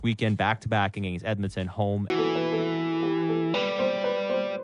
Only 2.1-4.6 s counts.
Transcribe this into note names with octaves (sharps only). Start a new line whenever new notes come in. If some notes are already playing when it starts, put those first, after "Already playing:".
Already playing: E3 F#4
A4
B4
A4
G4
A4
G3 B4
C5
B4
C5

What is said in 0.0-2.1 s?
weekend, back to back against Edmonton, home